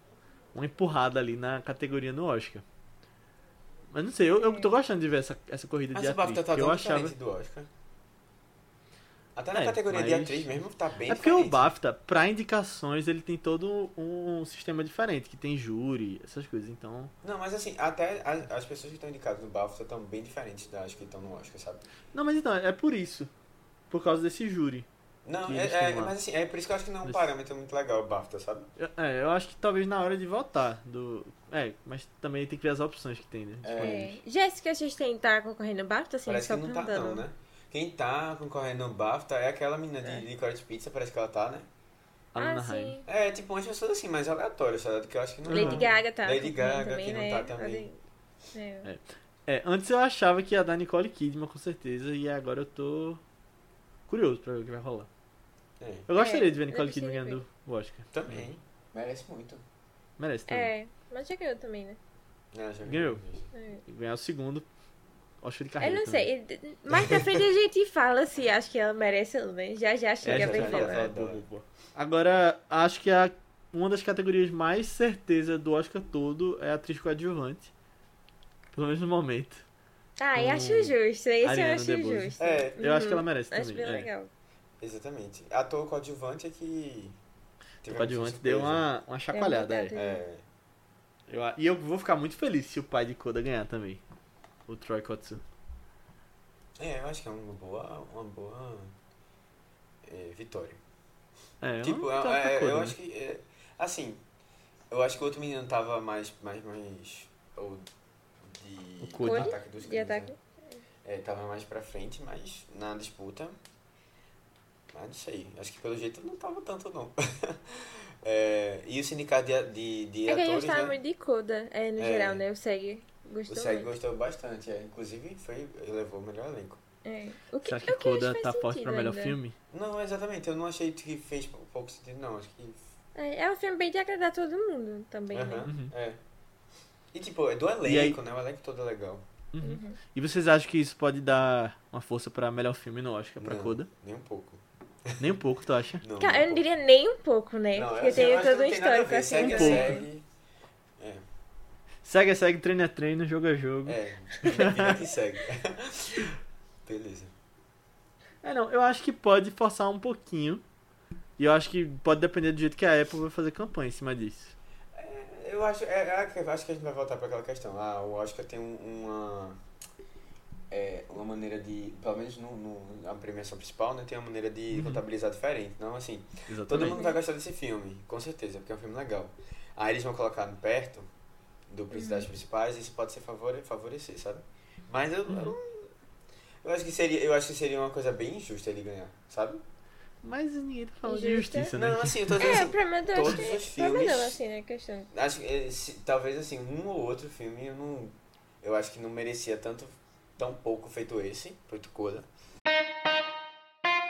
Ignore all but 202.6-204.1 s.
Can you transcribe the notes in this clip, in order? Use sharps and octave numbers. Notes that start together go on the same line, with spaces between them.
D#4
D#4
F4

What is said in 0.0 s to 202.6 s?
uma empurrada ali na categoria no Oscar. Mas não sei, eu, eu tô gostando de ver essa, essa corrida Mas de o atriz. BAFTA tá tão eu achava... do Oscar. Até na É, categoria de mas- atriz mesmo tá bem É porque diferente. o BAFTA, pra indicações, ele tem todo um sistema diferente, que tem júri, essas coisas. Então, Não, mas assim, até as, as pessoas que estão indicadas no BAFTA estão bem diferentes das que estão no Oscar, sabe? Não, mas então, é por isso. Por causa desse júri. Não, que é, é, mas assim, é por isso que eu acho que não é um Desse- parâmetro muito legal o BAFTA, sabe? Eu- É, eu acho que talvez na hora de votar do. É, mas também tem que ver as opções que tem, né? É. É. Jéssica, a gente tem tá concorrendo no BAFTA, assim, parece só que não tá não, né? Quem tá concorrendo no BAFTA é aquela menina É. de Licorice Pizza, parece que ela tá, né? A Ah, sim. É, tipo umas pessoas assim, mais aleatórias, sabe? Que eu acho que não Lady Uhum. Gaga tá. Lady Gaga, também, que não né? tá também. É. É, antes eu achava que ia dar Nicole Kidman, com certeza, e agora eu tô curioso pra ver o que vai rolar. É, Eu gostaria É, de ver Nicole Kidman ganhando o Oscar. também. Merece muito. Merece também. É, mas já ganhou também, né? É, já. Ganhou. É. E ganhar o segundo Eu não também. sei. Mais pra frente a gente fala se acha que ela merece ou não, né? Já já É, chega bem já, falando. já, é, boa. Agora, acho que a, uma das categorias mais certeza do Oscar todo é a atriz coadjuvante. Pelo menos no momento. Ah, eu acho justo. Esse eu Ariana acho DeBose. justo. É, Eu acho que ela Uhum. merece Acho também. bem é. legal. Exatamente. Ator coadjuvante é que. O coadjuvante deu uma, uma chacoalhada. mudado. é. É. Eu, e eu vou ficar muito feliz se o pai de Koda ganhar também. O Troy Kotsu. É, eu acho que é uma boa. Uma boa. é, vitória. É, tipo, é- pra é, Koda, eu né? acho que. é, assim. Eu acho que o outro menino tava mais. mais, mais ou de. O Cody? ataque dos De ataque. né? É, tava mais pra frente, mas na disputa. Mas não sei. Acho que pelo jeito não tava tanto, não. É, e o sindicato de, de, de É que a gente atores, tava né? muito de coda, é, no É. geral, né? O SEG O gostou SEG muito. gostou bastante, é. Inclusive, foi, levou o melhor elenco. É. O que, acha que o que tá forte pra melhor ainda. filme? Não, exatamente. Eu não achei que fez pou- pouco sentido, não. Acho que. É, é um filme bem de agradar todo mundo também, né? Uhum. É. E tipo, é do E aí- elenco, né? O elenco todo é legal. Uhum. Uhum. E vocês acham que isso pode dar uma força pra melhor filme no Oscar pra não, Koda? Nem um pouco. Nem um pouco, tu acha? Não, Cara, eu não diria nem um pouco, né? Não, Porque assim, eu tem todo um histórico assim. Segue, Um pouco. segue. É. Segue é segue, treino é treino, jogo é jogo. É. Vida que segue. Beleza. É, não, eu acho que pode forçar um pouquinho. E eu acho que pode depender do jeito que a Apple vai fazer campanha em cima disso. Eu acho, é, é, acho que a gente vai voltar para aquela questão. Ah, o Oscar tem um- uma. É, uma maneira de. Pelo menos no, no- na premiação principal, né? Tem uma maneira de Uhum. contabilizar diferente. Não, assim. Exatamente. Todo mundo vai gostar desse filme, com certeza, porque é um filme legal. Aí eles vão colocar perto do príncipe das principais e isso pode ser favore, favorecer, sabe? Mas eu, eu, eu acho que seria, eu acho que seria uma coisa bem injusta ele ganhar, sabe? Mas ninguém tá falando de justiça, né? Não, assim, eu tô dizendo É, assim, pra mim, eu todos acho que os pra mim filmes- não, assim, né? Questão. acho que eh, se- talvez assim, um ou outro filme eu não eu acho que não merecia tanto tão pouco feito esse, feito Coda.